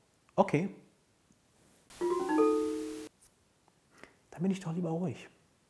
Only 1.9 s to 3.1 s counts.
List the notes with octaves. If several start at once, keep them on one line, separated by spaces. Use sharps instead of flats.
F4
F#4
C#4
D#4
A4